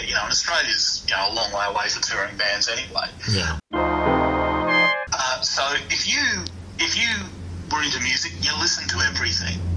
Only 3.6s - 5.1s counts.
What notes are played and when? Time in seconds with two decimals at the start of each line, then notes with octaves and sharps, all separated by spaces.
3.73 D2 F3 D#4 F4 C5 C6
4.06 C3 A3 B4
4.67 C5 D5 G#5 C6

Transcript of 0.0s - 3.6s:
You know, and Australia's you know a long way away for touring bands anyway. Yeah.